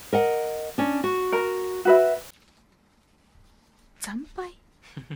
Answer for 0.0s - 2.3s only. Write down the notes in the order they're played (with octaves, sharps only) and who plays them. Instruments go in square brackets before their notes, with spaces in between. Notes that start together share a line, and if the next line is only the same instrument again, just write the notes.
[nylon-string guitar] A#4 D#5 F#5
C#4 D4
F#4
[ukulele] A#4
F#4 B4 E5